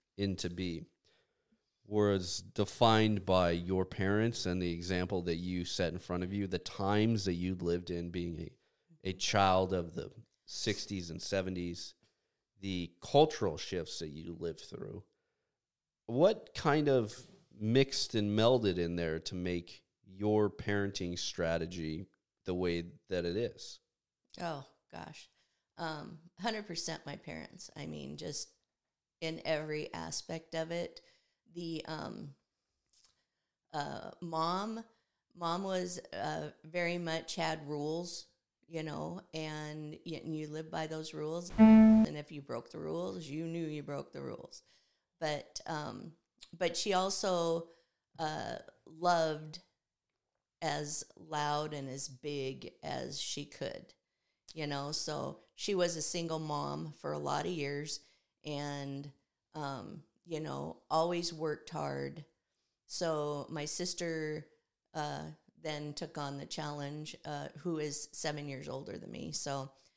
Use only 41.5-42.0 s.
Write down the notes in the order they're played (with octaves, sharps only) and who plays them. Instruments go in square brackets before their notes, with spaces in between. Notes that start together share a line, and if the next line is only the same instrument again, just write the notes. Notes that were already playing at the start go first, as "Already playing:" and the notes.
[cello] A3